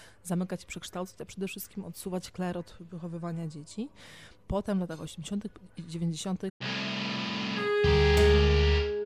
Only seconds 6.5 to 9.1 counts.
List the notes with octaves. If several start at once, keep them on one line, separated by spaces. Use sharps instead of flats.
C2 A2
G#4
D2 D3 G3 G4 A#4
G#3